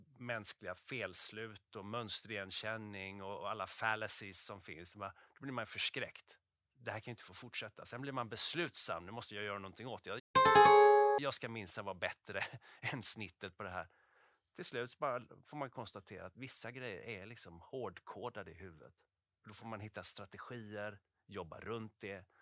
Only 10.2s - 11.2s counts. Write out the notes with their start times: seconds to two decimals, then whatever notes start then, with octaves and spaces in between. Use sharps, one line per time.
10.35 C5
10.45 A4
10.55 G#4
10.65 C#5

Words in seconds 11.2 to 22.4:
Jag, ska minsann vara bättre än snittet på det här. Till slut så bara får man konstatera att vissa grejer är liksom hårdkodade i huvudet. Då får man hitta strategier, jobba runt det.